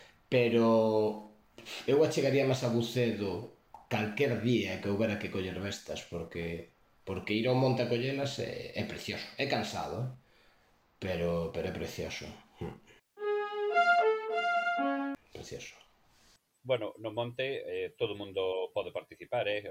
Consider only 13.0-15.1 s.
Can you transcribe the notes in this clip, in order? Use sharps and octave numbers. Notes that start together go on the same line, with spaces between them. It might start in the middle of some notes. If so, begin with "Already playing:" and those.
G#4
F5
A4
F5
C#4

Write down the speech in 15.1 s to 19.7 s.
precioso. Bueno, no monte eh, todo mundo pode participar, eh?